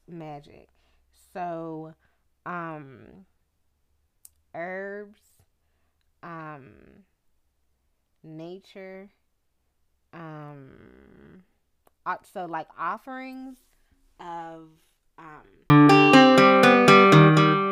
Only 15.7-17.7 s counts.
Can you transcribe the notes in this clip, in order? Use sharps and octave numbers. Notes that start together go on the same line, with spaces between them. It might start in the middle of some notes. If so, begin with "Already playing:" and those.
Already playing: D3
G4
C4
G3
B3
G3
D#3
G3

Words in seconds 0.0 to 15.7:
magic. So, um, herbs, um, nature, um, so like offerings of um